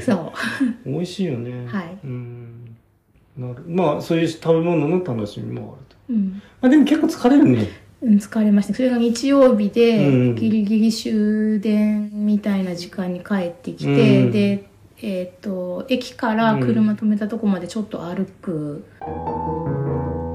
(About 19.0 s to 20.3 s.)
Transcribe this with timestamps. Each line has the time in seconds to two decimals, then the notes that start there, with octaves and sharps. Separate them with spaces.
19.01 G5
19.07 E2 G#5
19.27 E2 A5
19.46 E3
19.66 C#3
19.86 E2
20.05 E2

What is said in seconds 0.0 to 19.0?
たそ美味しいよね。はいうん。なるまあ、そういう食べ物の楽しみもあると。う、うんあ、でも結構疲れるね。うん、疲れましたそれが日曜日で、うんギリギリ終電みたいな時間に帰ってきて、うんでえっ、と駅から車止めたとこまでちょっと歩く